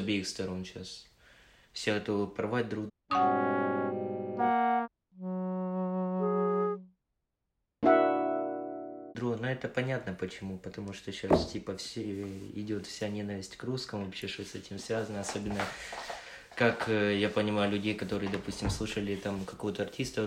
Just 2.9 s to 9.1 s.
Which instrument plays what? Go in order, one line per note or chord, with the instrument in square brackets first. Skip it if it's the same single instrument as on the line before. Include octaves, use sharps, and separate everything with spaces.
[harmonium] G#2 B2 G3 [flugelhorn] C#4 [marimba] F#5 C#6 D#6
[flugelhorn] A#3 [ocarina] F#5
[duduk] F#3
[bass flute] G#4
[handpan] A#3 D4 E4 F#4 E5 F#5